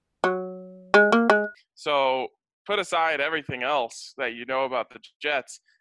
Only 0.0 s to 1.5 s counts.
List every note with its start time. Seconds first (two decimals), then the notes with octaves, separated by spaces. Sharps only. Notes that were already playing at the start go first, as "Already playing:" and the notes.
0.24 F#3
0.94 G#3
1.12 A#3
1.30 G#3